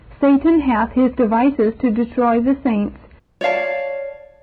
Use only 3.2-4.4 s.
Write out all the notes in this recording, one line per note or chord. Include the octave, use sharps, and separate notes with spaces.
C#5 D5 F5 A5